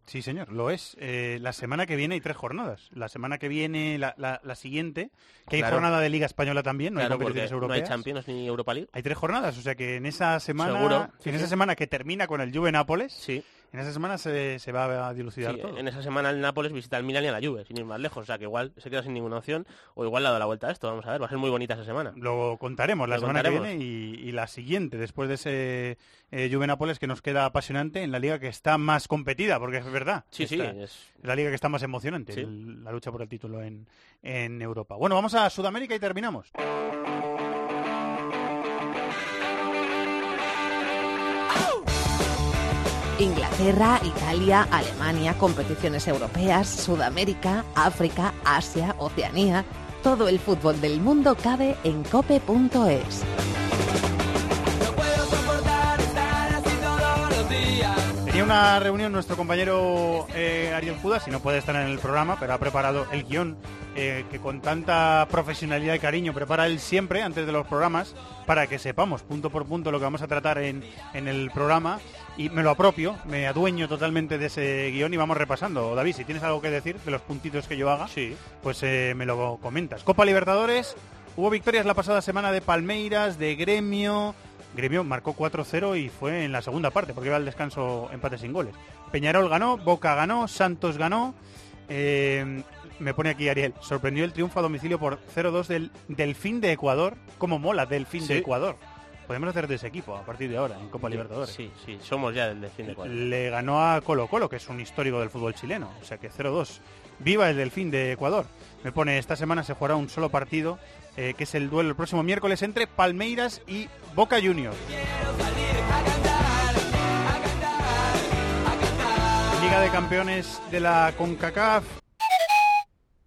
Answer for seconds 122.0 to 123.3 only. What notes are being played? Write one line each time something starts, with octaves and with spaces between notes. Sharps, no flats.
A5
F#5
E5
G#5